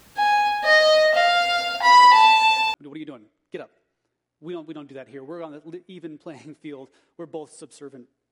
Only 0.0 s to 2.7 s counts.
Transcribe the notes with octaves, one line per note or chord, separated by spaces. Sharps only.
G#5
D#5
F5
B5
A5